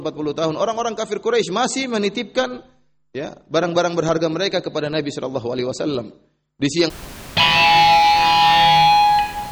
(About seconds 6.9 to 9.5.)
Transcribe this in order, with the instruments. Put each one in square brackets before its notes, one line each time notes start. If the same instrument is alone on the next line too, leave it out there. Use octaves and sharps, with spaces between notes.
[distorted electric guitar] G#5 B5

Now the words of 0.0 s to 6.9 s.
40 tahun, orang-orang kafir Quraisy masih menitipkan ya barang-barang berharga mereka kepada Nabi Shallallahu alaihi wasallam. Di siang